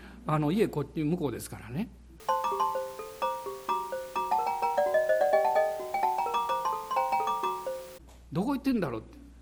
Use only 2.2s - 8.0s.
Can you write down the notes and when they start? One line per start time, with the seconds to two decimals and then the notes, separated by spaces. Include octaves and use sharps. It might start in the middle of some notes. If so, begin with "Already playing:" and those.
Already playing: A4
2.29 C5 A5 C6
2.44 A#5 D6
2.52 G4
2.60 A5 C6
2.75 C5
2.99 A4
3.22 C5 A#5 D6
3.46 G4
3.68 F#4 A#5 D6
3.92 C5
4.16 F#4 A#5 D6
4.31 F#5 A5
4.39 A#4
4.46 G5 A#5
4.62 A#4 G5 A#5
4.77 D5 F#5
4.86 F#4
4.94 D#5
5.09 C5 D#5
5.21 D5 F#5
5.33 G4 D#5 G5
5.45 F#5 A5
5.55 A4 D#5 G5
5.80 F#4
5.94 G5
6.03 F#4 F#5 A5
6.18 G5 A#5
6.26 A#4
6.34 A#5 D6
6.49 C5 A#5 D6
6.65 A5 C6
6.73 A4
6.91 C6
6.96 C5 G5 A#5
7.12 G5 A#5
7.20 A4
7.27 A#5 D6
7.43 F#4 A#5 D6
7.66 C5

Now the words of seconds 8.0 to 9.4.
どこ行ってんだろうって